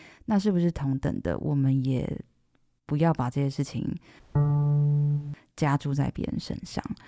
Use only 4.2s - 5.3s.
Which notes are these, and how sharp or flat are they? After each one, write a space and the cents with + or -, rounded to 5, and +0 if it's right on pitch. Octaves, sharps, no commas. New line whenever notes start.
D3 -15